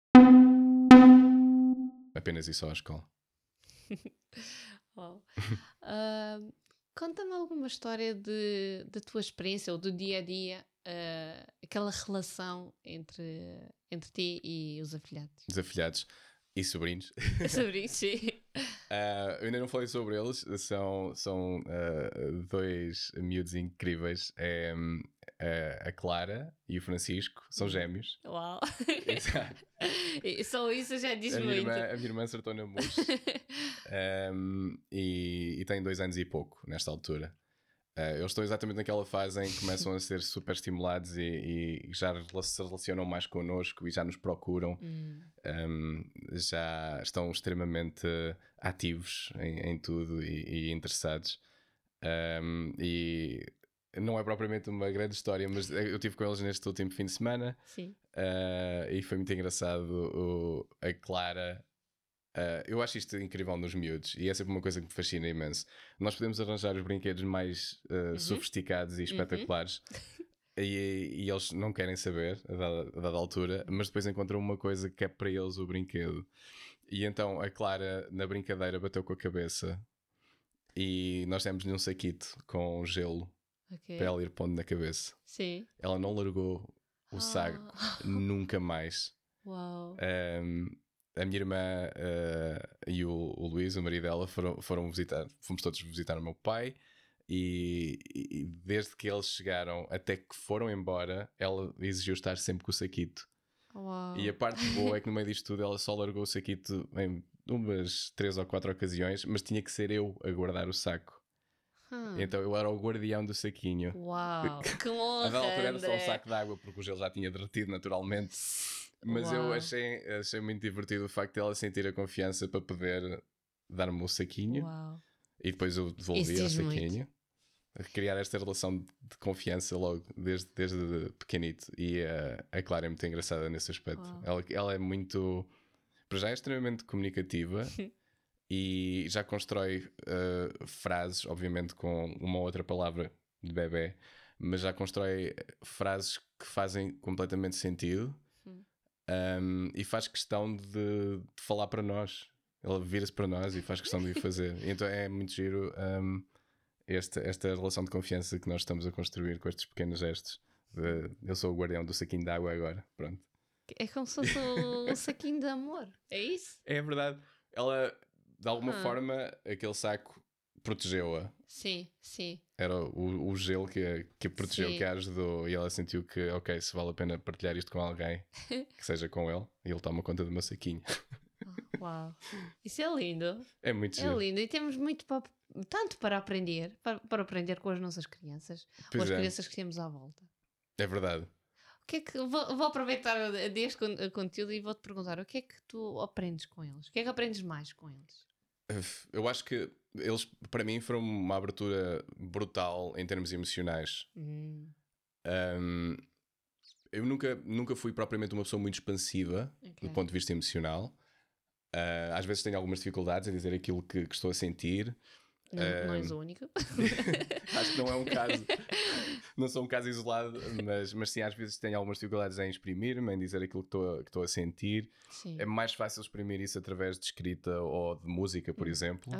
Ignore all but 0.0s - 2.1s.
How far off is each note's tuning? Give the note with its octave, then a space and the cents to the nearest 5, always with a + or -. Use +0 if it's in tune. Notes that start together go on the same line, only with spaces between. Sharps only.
C4 -40
C4 -35